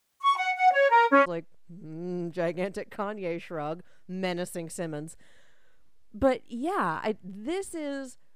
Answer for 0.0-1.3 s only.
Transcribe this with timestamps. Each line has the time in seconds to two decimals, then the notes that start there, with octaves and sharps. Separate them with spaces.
0.22 C#6
0.36 F#5
0.56 F#5
0.72 C#5
0.90 A#4
1.10 C#4